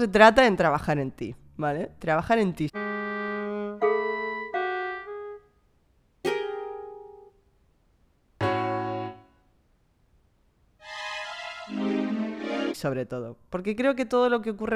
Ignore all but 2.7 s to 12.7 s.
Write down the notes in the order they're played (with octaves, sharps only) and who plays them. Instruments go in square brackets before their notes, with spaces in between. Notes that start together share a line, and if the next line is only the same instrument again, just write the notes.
[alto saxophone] G#3 [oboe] G4
[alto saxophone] A3 [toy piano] G#4 A4 F5 [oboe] B5
[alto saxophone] F#4 [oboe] G4 [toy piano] F5
[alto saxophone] G#4
[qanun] G4 G#4 A#4 G5
[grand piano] A2 C#4 F#4
[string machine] D#5 G#5 A5 B5 C6
E5 F5
G#3 C4 D#4 G4
A3
C#4 D#4 F4 G#4 A#4 D5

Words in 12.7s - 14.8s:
sobre todo. Porque creo que todo lo que ocurre